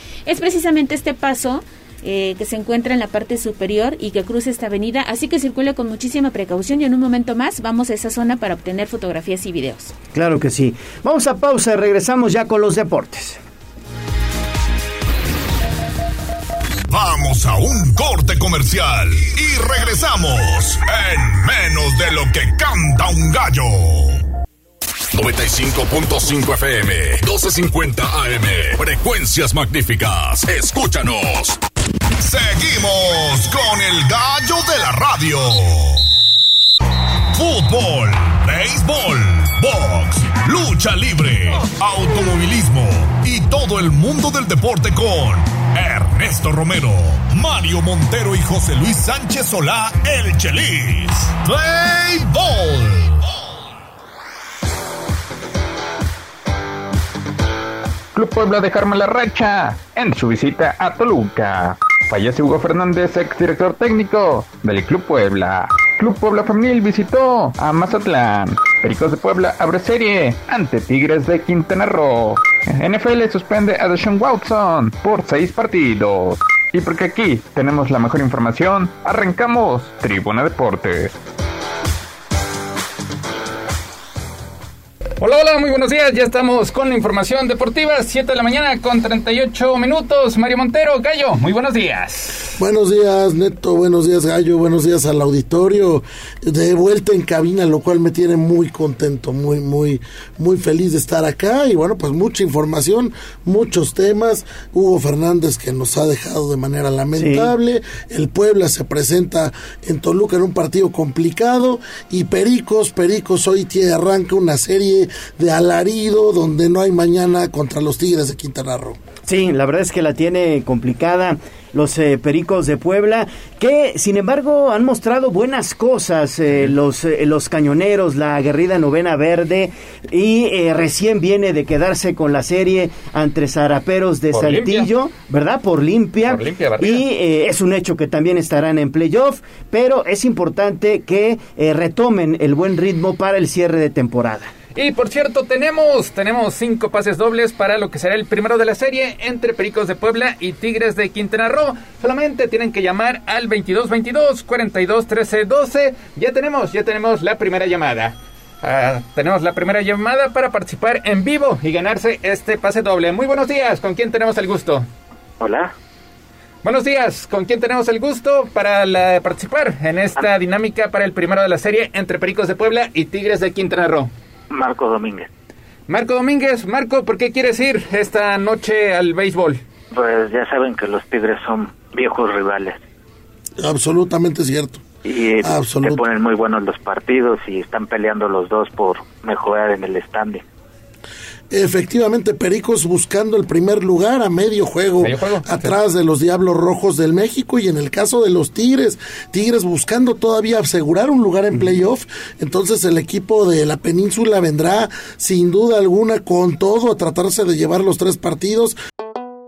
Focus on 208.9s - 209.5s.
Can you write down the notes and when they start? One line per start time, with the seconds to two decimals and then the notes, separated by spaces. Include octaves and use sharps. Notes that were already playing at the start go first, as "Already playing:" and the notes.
208.99 A3
209.16 B3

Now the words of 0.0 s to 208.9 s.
Es precisamente este paso eh, que se encuentra en la parte superior y que cruza esta avenida, así que circule con muchísima precaución y en un momento más vamos a esa zona para obtener fotografías y videos. Claro que sí. Vamos a pausa y regresamos ya con los deportes. Vamos a un corte comercial y regresamos en menos de lo que canta un gallo. 95.5 FM, 1250 AM, frecuencias magníficas. Escúchanos. Seguimos con el gallo de la radio. Fútbol, béisbol, box, lucha libre, automovilismo y todo el mundo del deporte con Ernesto Romero, Mario Montero y José Luis Sánchez Solá, el Chelis. Play Ball. Club Puebla dejarme la racha en su visita a Toluca. Fallece Hugo Fernández, ex director técnico del Club Puebla. Club Puebla Femenil visitó a Mazatlán. Pericos de Puebla abre serie ante Tigres de Quintana Roo. NFL suspende a Deshaun Watson por seis partidos. Y porque aquí tenemos la mejor información, arrancamos Tribuna Deportes. Hola, hola, muy buenos días. Ya estamos con la información deportiva. 7 de la mañana con 38 minutos. Mario Montero, Gallo, muy buenos días. Buenos días, Neto. Buenos días, Gallo. Buenos días al auditorio. De vuelta en cabina, lo cual me tiene muy contento, muy, muy, muy feliz de estar acá. Y bueno, pues mucha información, muchos temas. Hugo Fernández que nos ha dejado de manera lamentable. El Puebla se presenta en Toluca en un partido complicado. Y Pericos, Pericos hoy tiene, arranca una serie de alarido donde no hay mañana contra los Tigres de Quintana Roo. Sí, la verdad es que la tiene complicada los eh, Pericos de Puebla, que sin embargo han mostrado buenas cosas, eh, los, eh, los cañoneros, la aguerrida novena verde, y recién viene de quedarse con la serie ante Zaraperos de Saltillo, ¿verdad? Por limpia. y es un hecho que también estarán en playoff, pero es importante que retomen el buen ritmo para el cierre de temporada. Y por cierto, tenemos, tenemos cinco pases dobles para lo que será el primero de la serie entre Pericos de Puebla y Tigres de Quintana Roo. Solamente tienen que llamar al 2222 42 13 12. Ya tenemos, ya tenemos la primera llamada. Ah, tenemos la primera llamada para participar en vivo y ganarse este pase doble. Muy buenos días, ¿con quién tenemos el gusto? Hola. Buenos días, ¿con quién tenemos el gusto para participar en esta dinámica para el primero de la serie entre Pericos de Puebla y Tigres de Quintana Roo? Marco Domínguez. Marco Domínguez, Marco, ¿por qué quieres ir esta noche al béisbol? Pues ya saben que los Tigres son viejos rivales. Absolutamente cierto. Y se ponen muy buenos los partidos y están peleando los dos por mejorar en el standing. Efectivamente, Pericos buscando el primer lugar a medio juego, atrás de los Diablos Rojos del México y en el caso de los Tigres, Tigres buscando todavía asegurar un lugar en playoff, entonces el equipo de la península vendrá sin duda alguna con todo a tratarse de llevar los tres partidos,